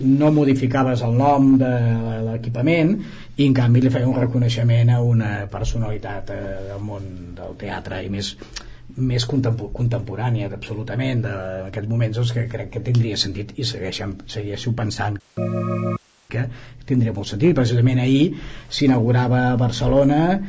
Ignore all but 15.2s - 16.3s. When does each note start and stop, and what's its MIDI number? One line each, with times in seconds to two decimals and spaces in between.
15.37 15.96 45
15.37 15.96 53
15.37 15.96 73
15.37 15.96 75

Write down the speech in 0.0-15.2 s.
no modificaves el nom de l'equipament i en canvi li feia un reconeixement a una personalitat eh, del món del teatre i més més contemporània absolutament d'aquests moments doncs, que crec que tindria sentit i segueixen, segueixo pensant